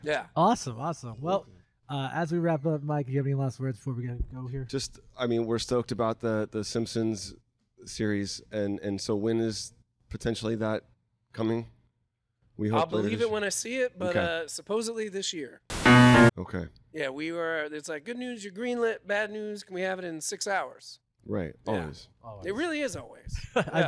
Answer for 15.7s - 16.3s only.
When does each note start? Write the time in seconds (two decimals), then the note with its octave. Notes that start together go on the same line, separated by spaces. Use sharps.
15.86 B2
16.14 A#2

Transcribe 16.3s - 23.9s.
Okay. Yeah, we were. It's like good news, you're greenlit. Bad news, can we have it in six hours? Right. Yeah. Always. It really is always. I Yeah.